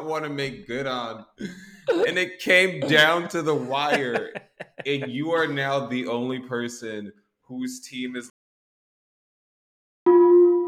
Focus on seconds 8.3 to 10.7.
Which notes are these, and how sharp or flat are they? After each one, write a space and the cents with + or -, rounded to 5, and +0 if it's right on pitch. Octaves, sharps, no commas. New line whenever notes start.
F4 +10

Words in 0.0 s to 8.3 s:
want to make good on, and it came down to the wire, and you are now the only person whose team is